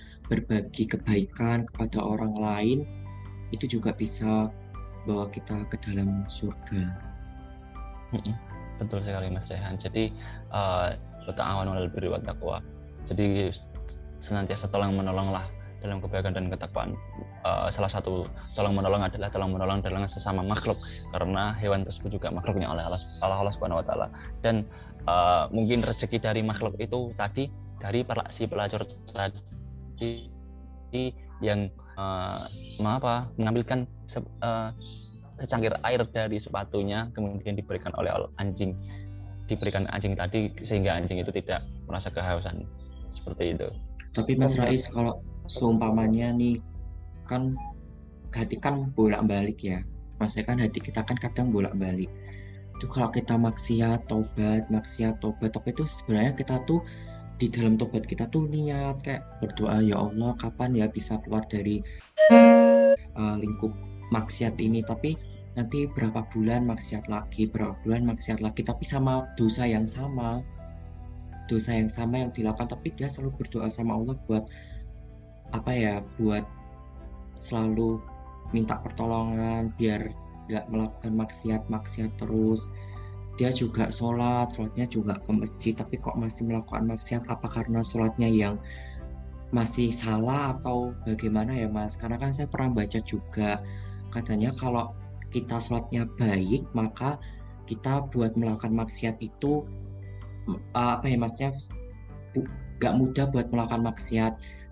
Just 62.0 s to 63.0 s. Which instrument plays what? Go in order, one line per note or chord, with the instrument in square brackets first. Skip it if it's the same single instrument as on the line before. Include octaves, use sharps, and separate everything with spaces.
[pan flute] D#5
[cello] A#3 [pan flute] C#5